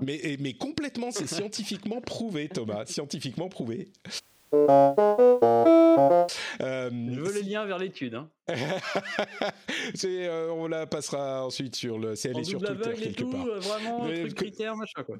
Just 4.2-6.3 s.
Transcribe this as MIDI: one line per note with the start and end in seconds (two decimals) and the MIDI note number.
4.52 4.66 50
4.68 4.86 49
4.97 5.12 56
5.18 5.32 59
5.42 5.60 46
5.65 5.92 64
5.97 6.05 49
6.10 6.21 53